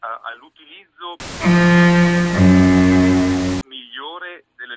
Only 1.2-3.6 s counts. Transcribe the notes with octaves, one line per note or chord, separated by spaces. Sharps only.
F3
F#2